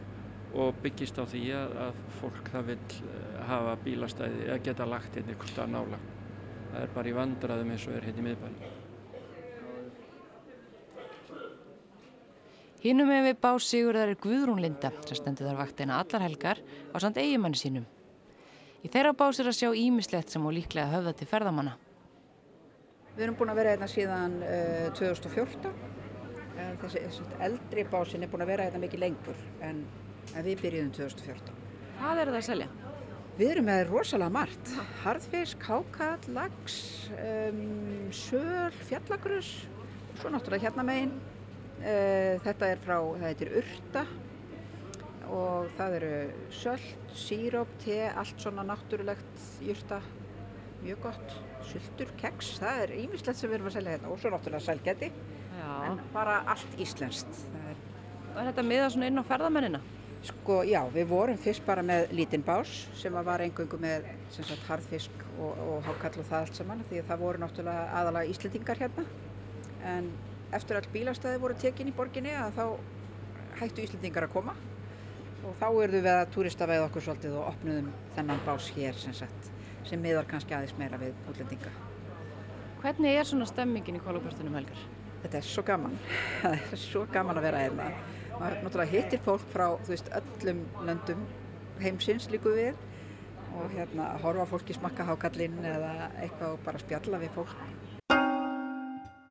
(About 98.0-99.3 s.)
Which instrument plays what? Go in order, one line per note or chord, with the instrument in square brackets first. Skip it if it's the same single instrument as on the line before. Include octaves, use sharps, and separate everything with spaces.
[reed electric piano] C4 [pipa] C#4 D#4 [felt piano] G5 F6 C7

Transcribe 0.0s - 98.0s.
og byggist á því að, að fólk það vil uh, hafa bílastæði eða geta lagt hérna ykkur stað nála. Það er bara í vandraðum eins og er hérna í miðbænum. Hinnum hefur við bá Sigurðar er Guðrún Linda sem stendur þar vaktina allar helgar á samt eigimanni sínum. Í þeirra bás er að sjá ímislegt sem á líklega höfða til ferðamanna. Við erum búin að vera hérna síðan uh, 2014. Eh, Þessi, þessi eldri básin er búin að vera hérna mikið lengur en, en við byrjuðum 2014. Hvað er það að selja? Við erum með rosalega margt. Harðfisk, hákall, lax, um, söl, fjallagrus, svo náttúrulega hérna megin. Uh, þetta er frá, það heitir urta og það eru sölt, síróp, te, allt svona náttúrulegt jurta, mjög gott, sultur, keks, það er ímislegt sem við erum að selja hérna og svo náttúrulega sælgæti, Já. en bara allt íslenskt. Er er þetta miða svona inn á ferðamennina? Sko, já, við vorum fyrst bara með lítinn bás sem var engungu með sem sagt, harðfisk og, og hákall og það allt saman því að það voru náttúrulega aðalega Íslendingar hérna en eftir all bílastæði voru tekin í borginni að þá hættu Íslendingar að koma og þá eruðu við að túristaveið okkur svolítið og opnuðum þennan bás hér sem sagt sem miðar kannski aðeins meira við útlendinga. Hvernig er svona stemmingin í kólaportunum helgar? Þetta er svo gaman. Það er svo gaman að vera hérna. Maður náttúrulega hittir fólk frá þú veist, öllum löndum heimsins líku við og hérna að horfa fólki smakka hákallinn eða eitthvað og bara spjalla við fólk